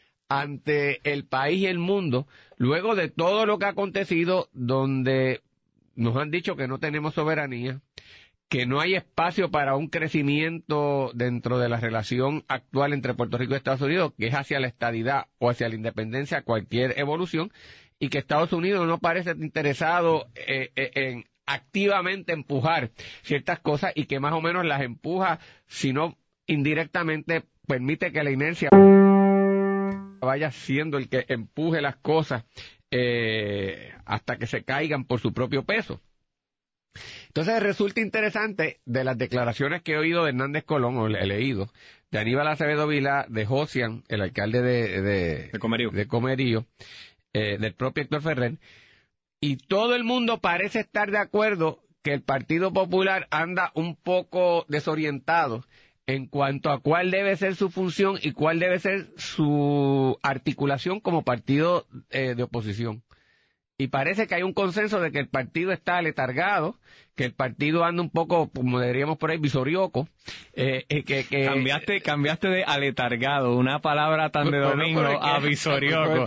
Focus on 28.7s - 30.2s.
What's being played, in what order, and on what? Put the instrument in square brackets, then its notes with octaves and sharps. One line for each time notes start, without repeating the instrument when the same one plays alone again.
[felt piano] G3